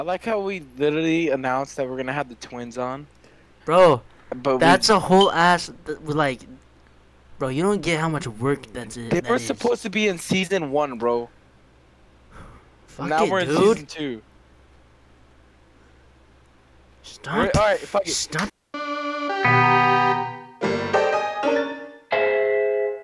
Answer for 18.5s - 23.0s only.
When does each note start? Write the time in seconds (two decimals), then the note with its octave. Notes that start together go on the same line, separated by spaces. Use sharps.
18.74 D4
19.29 G4
19.45 B2 D#3 B3 F#5
19.62 A#5
20.61 G1 G3 A#3
20.93 G4 A4 C5 D5 D#5 G5
21.12 D#5 G#5 D#6
21.43 C#4 D4 A#4
21.56 A6
22.12 G#4 C5 E5 F5 G#5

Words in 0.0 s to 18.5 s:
like how we literally announced that we're gonna have the twins on, Bro, but we- that's a whole ass like Bro, you don't get how much work that's it. they that were is. supposed to be in season one, bro. Fuck now it, we're in dude. season two. Stop. We're- all right, fuck it. Stop